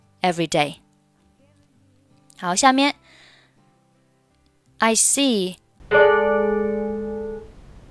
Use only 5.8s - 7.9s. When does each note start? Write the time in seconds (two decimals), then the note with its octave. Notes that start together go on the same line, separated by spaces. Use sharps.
5.91 G#3 A4 D5